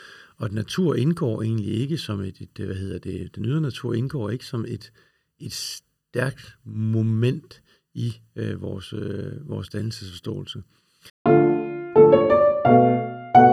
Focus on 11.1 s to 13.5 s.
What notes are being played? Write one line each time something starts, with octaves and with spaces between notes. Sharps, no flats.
D3 F3 A3 F4
D3 F3 A3 A4
C#5
D5
B2 A3 F5
B2 A3 F#5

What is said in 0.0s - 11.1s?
Og at natur indgår egentlig ikke som et, et hvad hedder det, den ydre natur indgår ikke som et, et stærkt moment i øh, vores, øh, vores dannelsesforståelse.